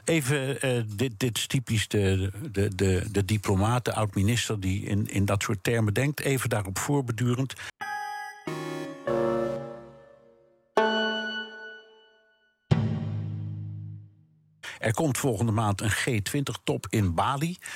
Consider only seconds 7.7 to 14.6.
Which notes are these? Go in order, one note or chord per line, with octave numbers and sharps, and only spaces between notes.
G#4 G5 G#5 G#6 B6
D#3 C#4 D#4 F4 F#4
C2 A#2 C#3 C#5 D5 E6
A3 F#6
G#2 D#3 A3 A#3